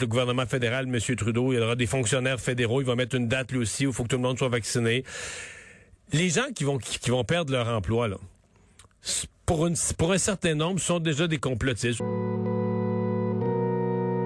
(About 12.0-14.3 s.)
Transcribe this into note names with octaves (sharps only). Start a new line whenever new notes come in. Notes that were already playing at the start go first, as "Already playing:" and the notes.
Already playing: A2 F#3 B4
B4
B2 F#3 A#4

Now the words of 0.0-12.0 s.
le gouvernement fédéral, M. Trudeau, il y aura des fonctionnaires fédéraux. Il va mettre une date, lui aussi, où il faut que tout le monde soit vacciné. Les gens qui vont, qui vont perdre leur emploi, là, pour, une, pour un certain nombre, sont déjà des complotistes